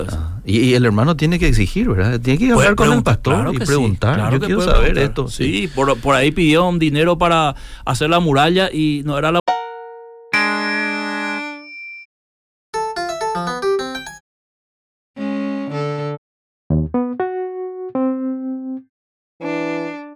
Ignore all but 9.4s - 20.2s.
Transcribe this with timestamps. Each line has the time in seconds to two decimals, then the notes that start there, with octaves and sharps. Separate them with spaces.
9.48 A#4 F#5
10.34 G#3 D4 D7
12.74 A4
12.97 F4
13.09 E5
13.21 A4
13.35 F3
13.47 B3
13.62 G4
13.79 C4
13.95 G5
14.07 G#5
15.17 G#3 C#4
15.71 D3 A4
16.70 D#2
16.94 B3
17.20 F#4
17.95 C4
19.42 E3 D4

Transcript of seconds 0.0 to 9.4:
es. Ah, Y, y el hermano tiene que exigir, ¿verdad? Tiene que hablar con el pastor claro y sí, preguntar. claro Yo que quiero saber preguntar. esto. Sí, por, por ahí pidió un dinero para hacer la muralla y no era la